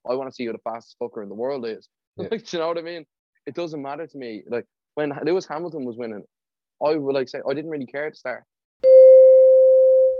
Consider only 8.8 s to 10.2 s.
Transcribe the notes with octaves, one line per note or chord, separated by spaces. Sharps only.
C5